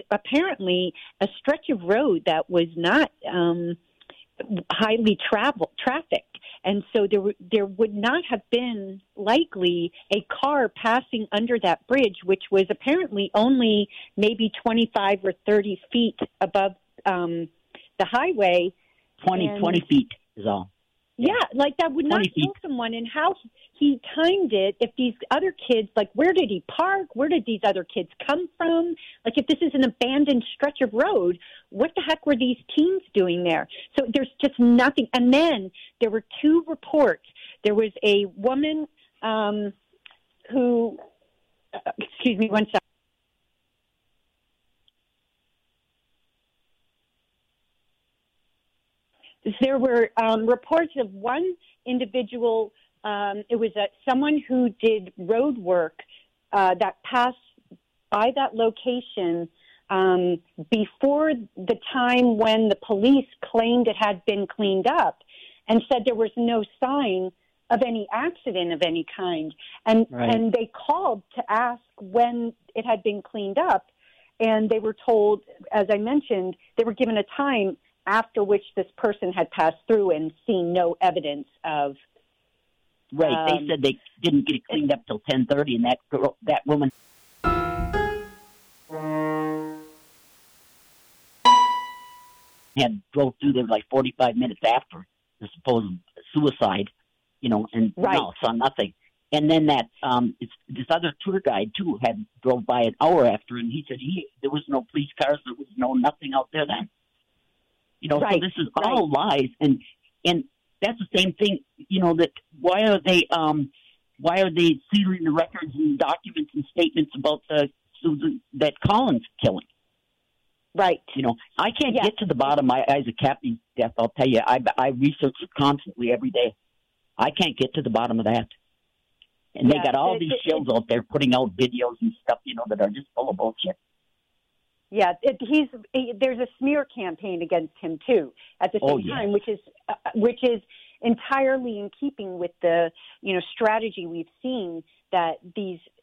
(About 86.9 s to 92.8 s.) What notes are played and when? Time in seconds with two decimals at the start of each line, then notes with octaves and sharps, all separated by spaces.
87.44 F#2 D#3 E3 F4 E6
87.79 D#3
87.93 G3 G#4
88.92 D#3
91.45 B5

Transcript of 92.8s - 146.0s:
had drove through there like forty five minutes after the supposed suicide. You know, and Right. no, saw nothing. And then that um it's, this other tour guide too had drove by an hour after, and he said he there was no police cars, there was no nothing out there then. You know, so this is all lies, and and that's the same thing. You know that why are they um why are they sealing the records and documents and statements about the Susan that Collins killing? right. You know, I can't Yeah. get to the bottom. I, as a captain's death, I'll tell you, I I research it constantly every day. I can't get to the bottom of that. And Yeah, they got all it- these it- shows out there putting out videos and stuff, you know, that are just full of bullshit. Yeah, it, he's he, there's a smear campaign against him too at the same Oh, yes. time, which is uh, which is entirely in keeping with the you know strategy we've seen that these